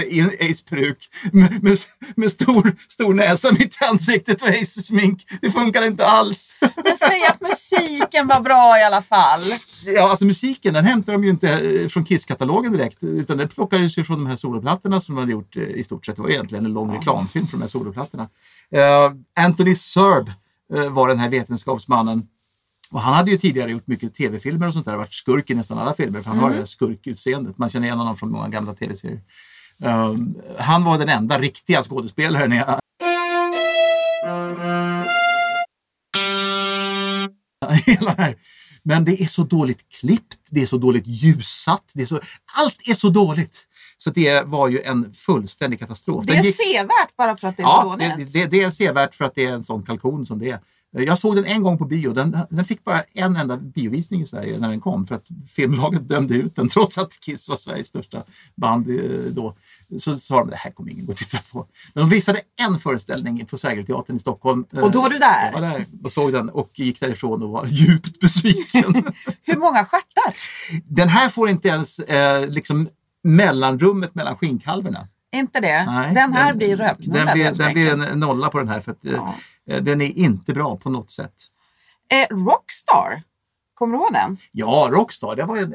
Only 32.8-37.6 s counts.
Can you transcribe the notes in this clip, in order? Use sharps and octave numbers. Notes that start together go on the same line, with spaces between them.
F4
E5
F3
F3
F5
G3